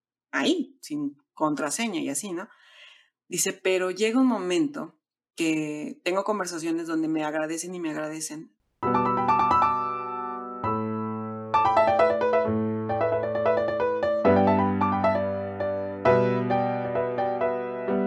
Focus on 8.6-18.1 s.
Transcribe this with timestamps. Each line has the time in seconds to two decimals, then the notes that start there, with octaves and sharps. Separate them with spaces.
8.83 B2 G3 B3 B5 E6
8.94 A5 D6
9.05 B5 E6
9.17 G5 B5
9.28 A5 D6
9.39 A5 D6
9.51 B5 E6
9.62 A5 D6
10.63 A2 A3 B5 E6
11.54 A5 D6
11.65 G5 B5
11.77 E5 A5
11.87 D5 G5
11.99 B4 E5
12.10 D5
12.21 B4
12.33 B4 E5
12.45 A2 A3
12.89 D5 G5
13.01 B4 E5
13.12 B4 E5
13.23 D5
13.35 D5
13.46 B4 E5
13.57 D5
13.68 D5
13.80 B4
14.03 D5
14.24 G2 G3 B3 B4 E5
14.36 D5 G5
14.47 E5 A5
14.58 G5 B5
14.81 A5 D6
14.92 G5 B5
15.03 E5 A5
15.15 D5
15.60 D5
16.05 B2 G3 B3 B4 E5
16.50 D5 G5
16.85 D5
16.95 B4 E5
17.18 D5 G5
17.41 B4 E5
17.88 G3 B3